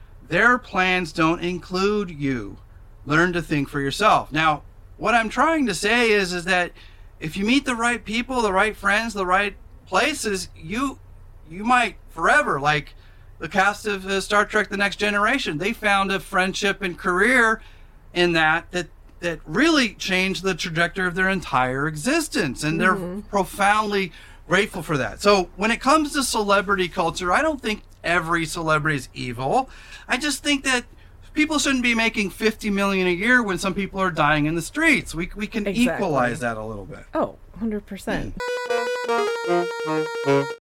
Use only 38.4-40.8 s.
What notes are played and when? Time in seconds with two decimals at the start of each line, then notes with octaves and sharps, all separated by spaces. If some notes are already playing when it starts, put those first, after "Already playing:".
Already playing: B4
38.69 A#3 B4
39.08 A#3 A#4
39.18 G#4
39.27 A#4
39.47 F3
39.87 D#3
40.27 C#3